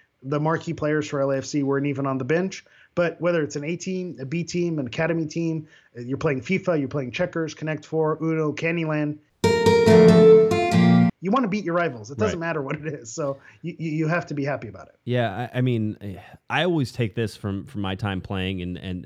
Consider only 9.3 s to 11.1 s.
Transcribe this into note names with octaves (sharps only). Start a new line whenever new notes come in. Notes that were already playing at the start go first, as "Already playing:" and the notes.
A#4
A#4
E2 D3 F3 A3 A#4
A4
F4
A#2 F3 A#3 G4